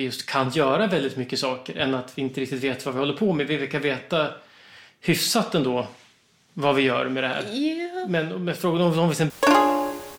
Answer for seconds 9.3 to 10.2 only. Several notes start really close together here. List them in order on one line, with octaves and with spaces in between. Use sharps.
C#5 D4 F4 G#4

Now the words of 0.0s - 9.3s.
vi just kan göra väldigt mycket saker än att vi inte riktigt vet vad vi håller på med. Vi verkar veta hyfsat ändå vad vi gör med det här. Yeah. Men, men frågan om vi sen